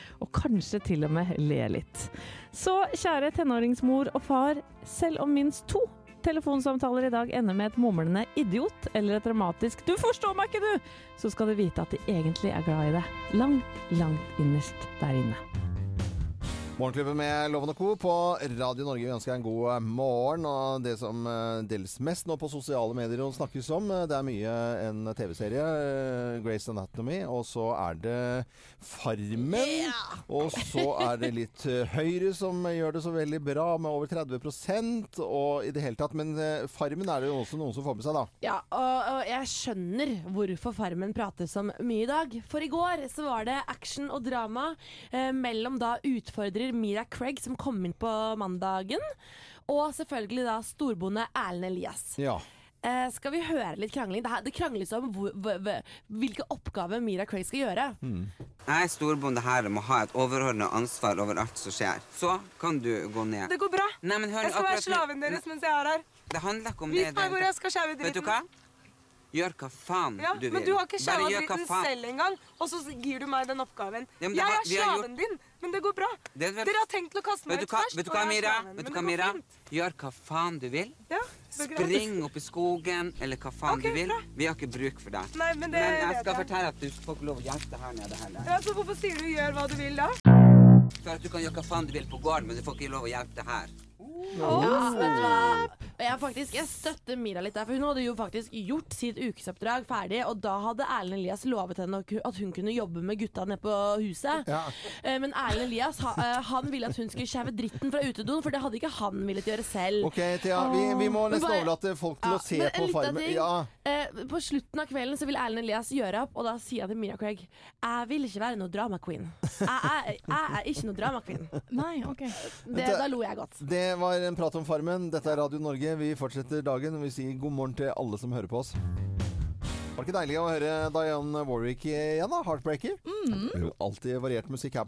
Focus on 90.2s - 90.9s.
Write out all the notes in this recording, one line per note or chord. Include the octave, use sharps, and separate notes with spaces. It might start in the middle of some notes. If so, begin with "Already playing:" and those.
B1